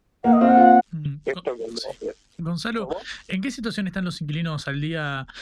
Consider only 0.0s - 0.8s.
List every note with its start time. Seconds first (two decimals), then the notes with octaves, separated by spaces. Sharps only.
0.24 A#3 F#5
0.33 D#5
0.41 C4 F5
0.48 F#5
0.57 F4